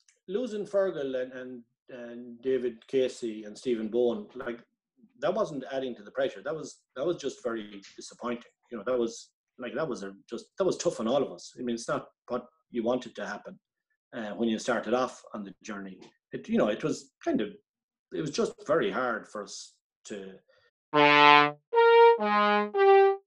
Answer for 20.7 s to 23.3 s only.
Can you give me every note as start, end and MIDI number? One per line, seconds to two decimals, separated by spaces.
20.95 21.43 50
21.74 22.10 70
22.20 22.62 56
22.76 23.10 67